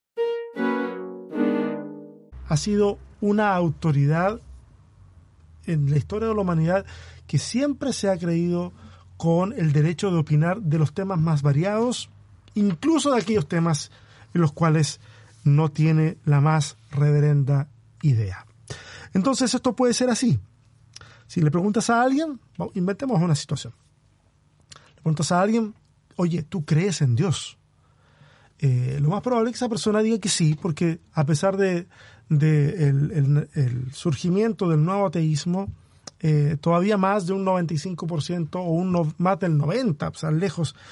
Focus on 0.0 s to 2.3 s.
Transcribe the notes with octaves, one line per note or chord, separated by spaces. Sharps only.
A#4
F#3 A#3 C#4 B4
D#3 G#3 B3 D4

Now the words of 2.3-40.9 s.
ha sido una autoridad en la historia de la humanidad que siempre se ha creído con el derecho de opinar de los temas más variados, incluso de aquellos temas en los cuales no tiene la más reverenda idea. Entonces esto puede ser así. Si le preguntas a alguien, inventemos una situación. Le preguntas a alguien, oye, ¿tú crees en Dios? Eh, lo más probable es que esa persona diga que sí, porque a pesar de, el, surgimiento del nuevo ateísmo, eh, todavía más de un 95% o un más del 90%, o sea, lejos,